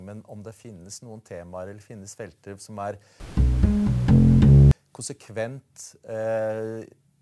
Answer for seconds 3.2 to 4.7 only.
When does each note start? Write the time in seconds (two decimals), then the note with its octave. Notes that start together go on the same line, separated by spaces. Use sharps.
3.37 B1
3.63 G#3
3.86 B1
4.08 F1
4.42 C#2